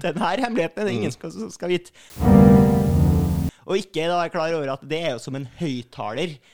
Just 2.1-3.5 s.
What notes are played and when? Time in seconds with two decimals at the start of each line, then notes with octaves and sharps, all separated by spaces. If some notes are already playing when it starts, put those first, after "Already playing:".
2.22 F1 D2 G3 A#3 B3
2.89 F1 D2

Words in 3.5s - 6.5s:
Og ikke da er klar over at det er jo som en høyttaler